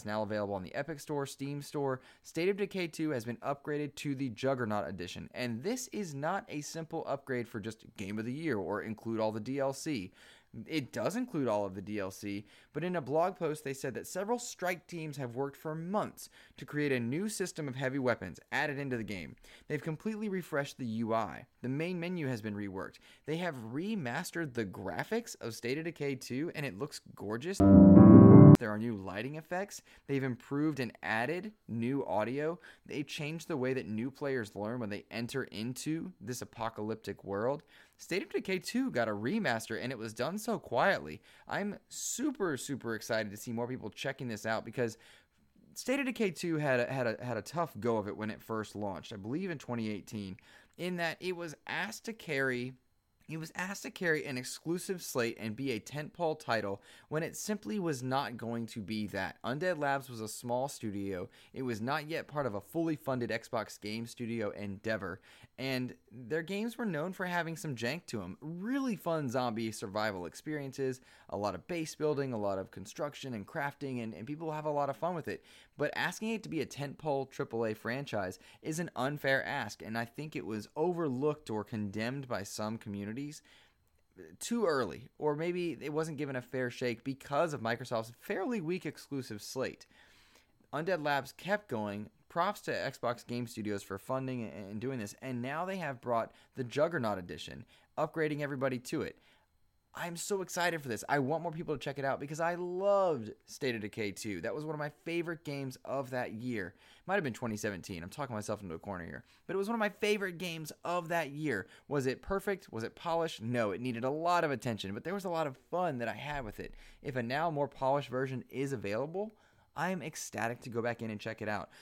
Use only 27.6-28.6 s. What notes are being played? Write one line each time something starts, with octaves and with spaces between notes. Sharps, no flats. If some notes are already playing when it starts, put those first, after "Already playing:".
Already playing: G2
F2
A2
C3
D3